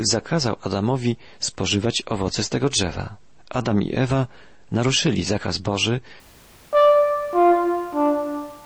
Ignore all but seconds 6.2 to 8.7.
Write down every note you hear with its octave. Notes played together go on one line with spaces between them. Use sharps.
D5
F4
D4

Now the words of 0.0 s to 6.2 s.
zakazał Adamowi spożywać owoce z tego drzewa. Adam i Ewa naruszyli zakaz Boży